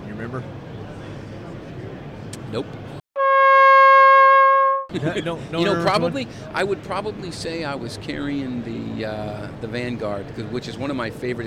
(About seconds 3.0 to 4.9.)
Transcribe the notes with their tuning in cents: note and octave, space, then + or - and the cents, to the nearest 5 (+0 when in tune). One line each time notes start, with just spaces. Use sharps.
C#5 -45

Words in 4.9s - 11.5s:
No- no- you know, probably I would probably say I was carrying the uh, the Vanguard, which is one of my favorite.